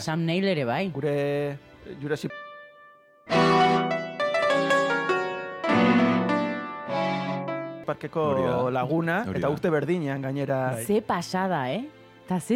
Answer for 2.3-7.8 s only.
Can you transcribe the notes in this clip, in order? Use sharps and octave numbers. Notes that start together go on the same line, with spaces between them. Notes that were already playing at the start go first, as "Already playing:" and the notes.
Already playing: D5
E3 G3 B3 F#4 E5
F#5
E5
D5
E5
D5
E3 G3 C#4 G4 C#5
C#5
A#4
F#4
E4
A#2 F#3 B3 D4
F#4
E4
D4
C#3 F#3 C#4 E4
E4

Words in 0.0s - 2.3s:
Sam Neill ere bai. Gure Jurassic